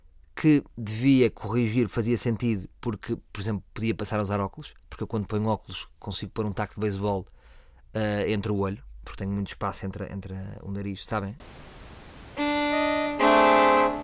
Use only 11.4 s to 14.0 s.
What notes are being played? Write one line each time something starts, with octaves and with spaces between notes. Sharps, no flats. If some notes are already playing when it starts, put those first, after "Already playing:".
D4
D#5
A3 C4 D4 G#4